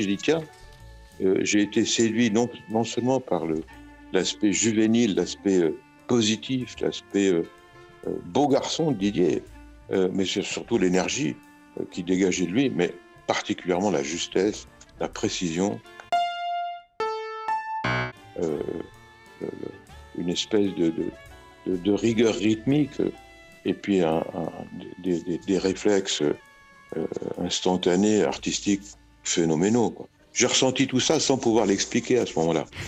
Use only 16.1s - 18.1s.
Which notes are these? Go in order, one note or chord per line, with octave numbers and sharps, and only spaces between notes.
F5
A4
A5
B1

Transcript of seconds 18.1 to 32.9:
euh, une espèce de, de, rigueur rythmique et puis un, des, réflexes instantanés, artistiques, phénoménaux. J'ai ressenti tout ça sans pouvoir l'expliquer à ce moment-là.